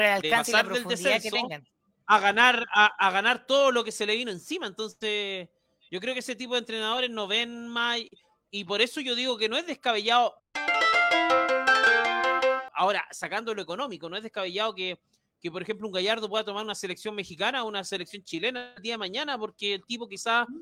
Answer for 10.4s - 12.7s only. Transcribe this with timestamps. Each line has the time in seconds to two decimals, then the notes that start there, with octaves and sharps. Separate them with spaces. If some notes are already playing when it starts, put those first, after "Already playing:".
10.55 D4 G5
10.68 F5
10.74 A4
10.81 E5
10.93 D4 F5
11.11 E4 F5
11.30 C4
11.49 C4
11.67 A4 G5
11.75 A5
11.83 A#3 G5
12.05 F4
12.24 C4
12.42 C4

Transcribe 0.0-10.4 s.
el alcance y la profundidad que tengan. a ganar, a, a ganar todo lo que se le vino encima. Entonces, yo creo que ese tipo de entrenadores no ven más. Y por eso yo digo que no es descabellado,